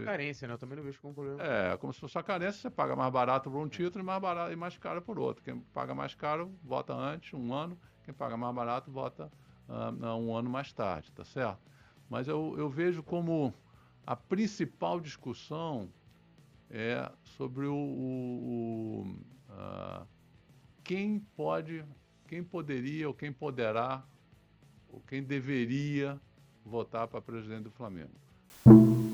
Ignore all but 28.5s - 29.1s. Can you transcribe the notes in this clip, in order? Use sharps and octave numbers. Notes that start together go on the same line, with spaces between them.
B2 A3 E4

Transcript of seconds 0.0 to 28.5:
carência, né? Eu também não vejo como problema. É, como se fosse uma carência, você paga mais barato por um título e mais, barato, e mais caro por outro. Quem paga mais caro, vota antes, um ano. Quem paga mais barato, vota uh, um ano mais tarde, tá certo? Mas eu, eu vejo como a principal discussão é sobre o, o, o uh, quem pode, quem poderia ou quem poderá ou quem deveria votar para presidente do Flamengo